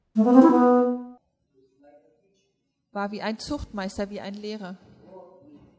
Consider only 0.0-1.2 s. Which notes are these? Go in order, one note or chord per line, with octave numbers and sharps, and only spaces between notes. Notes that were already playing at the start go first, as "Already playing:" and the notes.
A3
B3
C4
E4
B3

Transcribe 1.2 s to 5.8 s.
war wie ein Zuchtmeister, wie ein Lehrer,